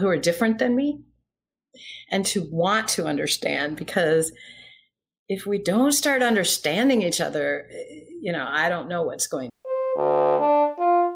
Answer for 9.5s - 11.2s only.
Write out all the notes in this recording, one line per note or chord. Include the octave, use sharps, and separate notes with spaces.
C5
D2
D4
F4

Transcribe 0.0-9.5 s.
who are different than me and to want to understand because if we don't start understanding each other, you know, I don't know what's going